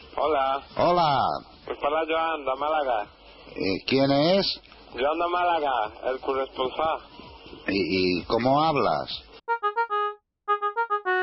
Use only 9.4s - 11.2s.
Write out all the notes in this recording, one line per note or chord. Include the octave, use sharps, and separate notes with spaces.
A#4
G#4
A#4
G#4
G#4
G#4
A#4
G#4
F#4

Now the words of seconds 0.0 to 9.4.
Hola. Hola. Pues parla Joan, de Màlaga. Eh, ¿Quién es? Joan de Màlaga, el corresponsal. ¿Y, y cómo hablas?